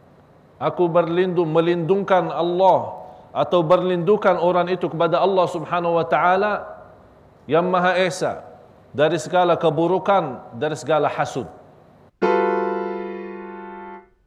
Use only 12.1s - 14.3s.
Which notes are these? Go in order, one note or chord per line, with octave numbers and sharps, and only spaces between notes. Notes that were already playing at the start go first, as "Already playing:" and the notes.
G3 F4 F#4 A4 B4